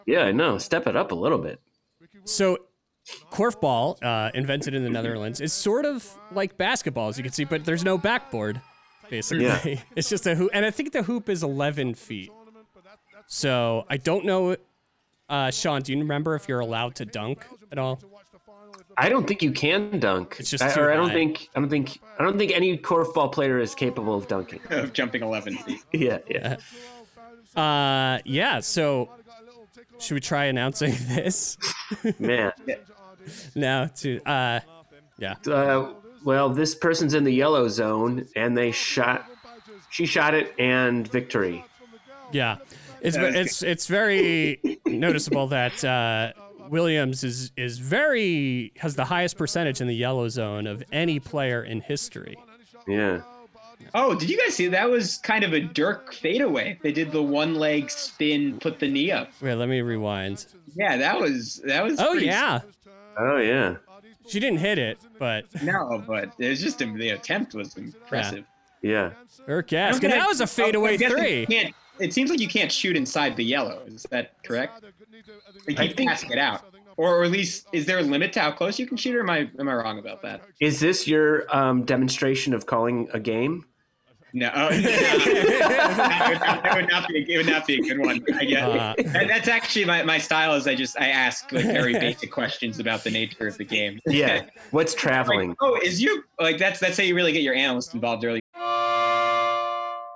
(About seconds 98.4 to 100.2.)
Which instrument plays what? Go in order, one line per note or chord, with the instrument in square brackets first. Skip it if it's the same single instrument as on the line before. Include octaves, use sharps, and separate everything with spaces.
[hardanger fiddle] F4 D5